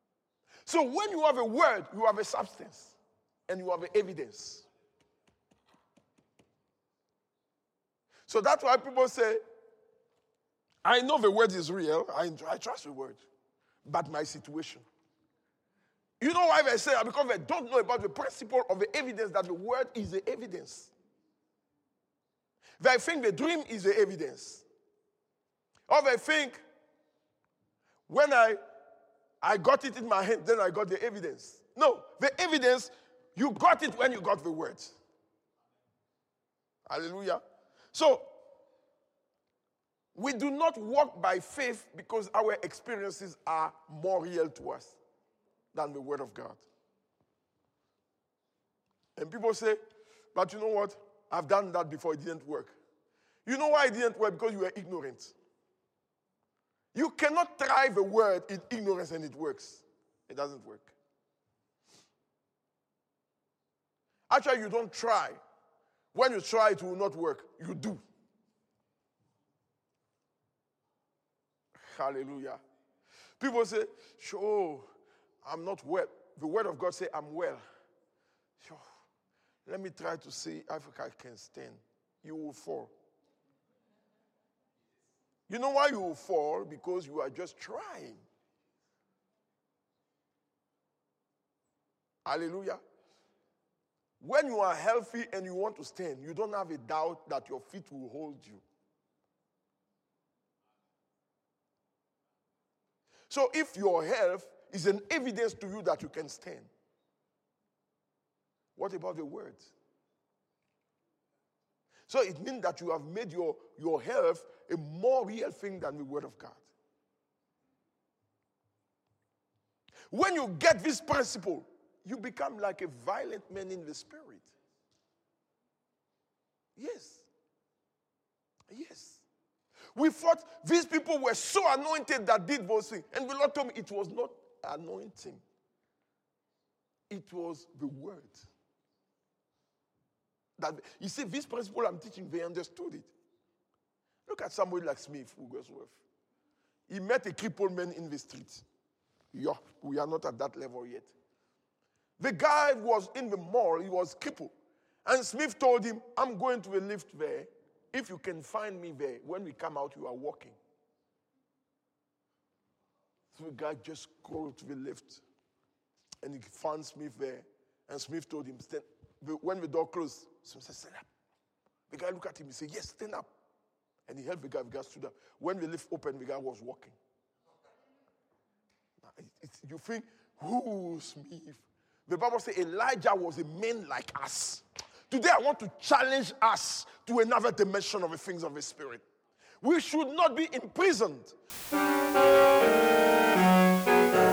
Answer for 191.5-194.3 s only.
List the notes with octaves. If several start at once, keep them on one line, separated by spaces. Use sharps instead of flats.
G3 C#4 D4
C4 C#4 G4
G3 A3 A#3 D#4 A#4 D#5
F#3
F#3 B3 G#4
A2 C3 D#3 F#3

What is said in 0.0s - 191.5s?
So when you have a word, you have a substance and you have evidence. So that's why people say, I know the word is real, I, I trust the word, but my situation. You know why they say that? Because they don't know about the principle of the evidence that the word is the evidence. They think the dream is the evidence. Or they think when I I got it in my hand, then I got the evidence. No, the evidence, you got it when you got the word. Hallelujah. So, we do not walk by faith because our experiences are more real to us than the Word of God. And people say, but you know what? I've done that before, it didn't work. You know why it didn't work? Because you were ignorant. You cannot try the word in ignorance and it works. It doesn't work. Actually, you don't try. When you try, it will not work. You do. Hallelujah. People say, sure, I'm not well. The word of God say I'm well. Sure. Let me try to see if I can stand. You will fall. You know why you will fall? Because you are just trying. Hallelujah. When you are healthy and you want to stand, you don't have a doubt that your feet will hold you. So if your health is an evidence to you that you can stand, what about the words? So it means that you have made your, your health a more real thing than the Word of God. When you get this principle, you become like a violent man in the spirit. Yes. Yes. We thought these people were so anointed that did those things. And the Lord told me it was not anointing, it was the word. That you see, this principle I'm teaching, they understood it. Look at somebody like Smith Wigglesworth. He met a crippled man in the street. Yeah, we are not at that level yet. The guy was in the mall, he was crippled. And Smith told him, I'm going to a lift there. If you can find me there, when we come out, you are walking. So the guy just called to the lift and he found Smith there. And Smith told him, stand. when the door closed, Smith said, Stand up. The guy looked at him and said, Yes, stand up. And he helped the guy, the guy stood up. When the lift opened, the guy was walking. you think, who Smith? The Bible says Elijah was a man like us. Today, I want to challenge us to another dimension of the things of the Spirit. We should not be imprisoned